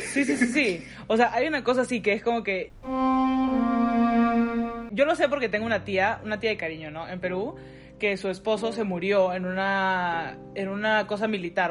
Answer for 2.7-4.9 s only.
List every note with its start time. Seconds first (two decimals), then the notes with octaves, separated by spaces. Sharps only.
2.87 C4
3.51 A#3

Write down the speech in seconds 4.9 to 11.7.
Yo lo sé porque tengo una tía, una tía de cariño, ¿no? En Perú, que su esposo se murió en una, en una cosa militar.